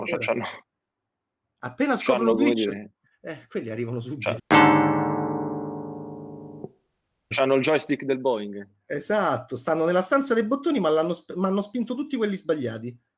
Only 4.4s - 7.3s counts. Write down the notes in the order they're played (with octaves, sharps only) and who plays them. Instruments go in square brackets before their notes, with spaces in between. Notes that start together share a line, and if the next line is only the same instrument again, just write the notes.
[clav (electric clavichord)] D#2 G#2 D3 A4